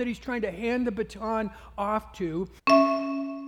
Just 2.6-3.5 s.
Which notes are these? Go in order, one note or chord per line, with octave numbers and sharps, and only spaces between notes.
C#4 E5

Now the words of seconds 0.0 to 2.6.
that he's trying to hand the baton off to.